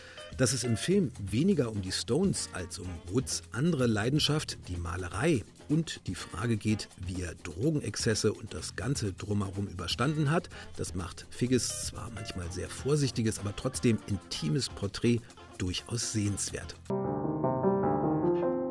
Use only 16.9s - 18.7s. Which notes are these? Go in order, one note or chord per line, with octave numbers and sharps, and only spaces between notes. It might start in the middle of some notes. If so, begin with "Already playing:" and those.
Already playing: C3 G3
D2
D#3
C3
G3
D2
D#3
F3
C4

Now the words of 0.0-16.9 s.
Dass es im Film weniger um die Stones als um Woods andere Leidenschaft, die Malerei und die Frage geht, wie er Drogenexzesse und das Ganze drumherum überstanden hat, das macht Figgis zwar manchmal sehr vorsichtiges, aber trotzdem intimes Porträt durchaus sehenswert.